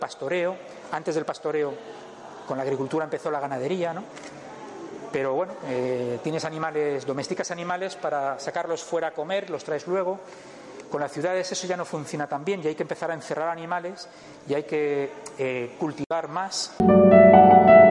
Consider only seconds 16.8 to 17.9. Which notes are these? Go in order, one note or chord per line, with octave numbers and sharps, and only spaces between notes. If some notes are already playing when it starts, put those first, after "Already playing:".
Already playing: G2 F#3 A3 F#5
D5
E5
F#5
F#5
E5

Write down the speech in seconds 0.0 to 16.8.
pastoreo, antes del pastoreo con la agricultura empezó la ganadería, ¿no? Pero bueno, eh, tienes animales, domesticas animales para sacarlos fuera a comer, los traes luego. Con las ciudades eso ya no funciona tan bien y hay que empezar a encerrar animales y hay que eh, cultivar más